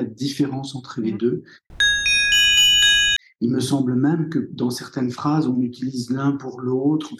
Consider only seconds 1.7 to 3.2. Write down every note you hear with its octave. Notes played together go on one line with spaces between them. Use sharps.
G#6
D#7
F#7
F#7
G#6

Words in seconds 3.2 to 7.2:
Il me semble même que dans certaines phrases, on utilise l'un pour l'autre.